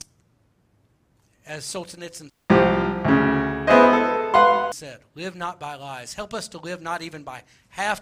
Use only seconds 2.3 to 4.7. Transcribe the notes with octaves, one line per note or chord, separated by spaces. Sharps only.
C2 F3 G4
D2 C#3
B3 E4 G#4 B4 C5 D#5
A4
B4 F5 F#5 C6